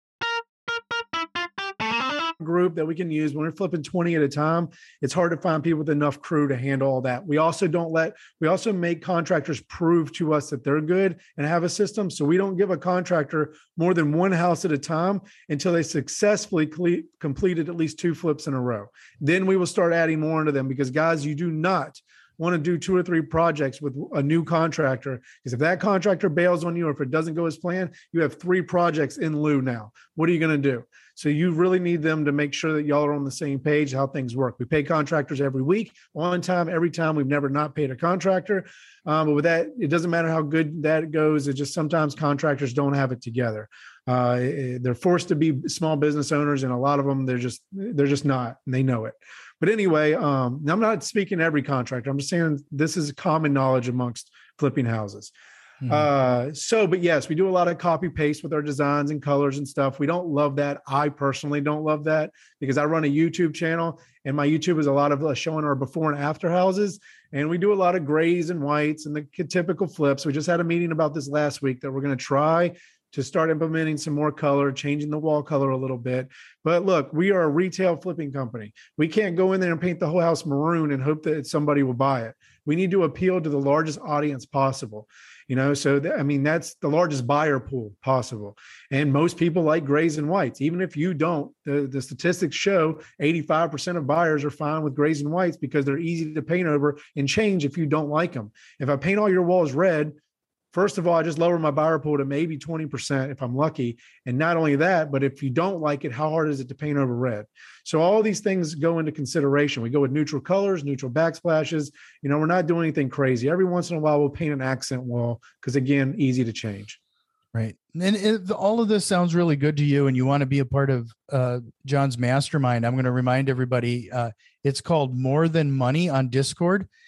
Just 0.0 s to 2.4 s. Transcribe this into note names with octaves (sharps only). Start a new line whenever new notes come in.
A#4
A#4
A#4
E4
F4
G4
A3
A#3
C4
D4
E4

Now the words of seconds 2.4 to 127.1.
group that we can use when we're flipping 20 at a time. It's hard to find people with enough crew to handle all that. We also don't let we also make contractors prove to us that they're good and have a system. So we don't give a contractor more than one house at a time until they successfully cle- completed at least two flips in a row. Then we will start adding more into them because guys, you do not want to do two or three projects with a new contractor because if that contractor bails on you or if it doesn't go as planned, you have three projects in lieu now. What are you going to do? So you really need them to make sure that y'all are on the same page how things work. We pay contractors every week, on time, every time. We've never not paid a contractor. Um, but with that, it doesn't matter how good that goes. It just sometimes contractors don't have it together. Uh, they're forced to be small business owners, and a lot of them they're just they're just not, and they know it. But anyway, um, I'm not speaking every contractor. I'm just saying this is common knowledge amongst flipping houses. Mm-hmm. Uh, so, but yes, we do a lot of copy paste with our designs and colors and stuff. We don't love that. I personally don't love that because I run a YouTube channel and my YouTube is a lot of uh, showing our before and after houses. And we do a lot of grays and whites and the typical flips. We just had a meeting about this last week that we're going to try to start implementing some more color, changing the wall color a little bit. But look, we are a retail flipping company. We can't go in there and paint the whole house maroon and hope that somebody will buy it. We need to appeal to the largest audience possible. You know, so th- I mean, that's the largest buyer pool possible. And most people like grays and whites. Even if you don't, the, the statistics show 85% of buyers are fine with grays and whites because they're easy to paint over and change if you don't like them. If I paint all your walls red, First of all, I just lower my buyer pool to maybe 20% if I'm lucky. And not only that, but if you don't like it, how hard is it to paint over red? So all these things go into consideration. We go with neutral colors, neutral backsplashes. You know, we're not doing anything crazy. Every once in a while, we'll paint an accent wall because, again, easy to change. Right. And it, all of this sounds really good to you, and you want to be a part of uh, Jon's mastermind. I'm going to remind everybody uh, it's called More Than Money on Discord